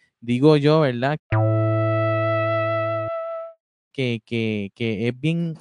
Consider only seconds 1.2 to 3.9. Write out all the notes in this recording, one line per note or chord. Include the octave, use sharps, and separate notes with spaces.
A2 E5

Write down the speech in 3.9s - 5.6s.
Que, que, que es bien...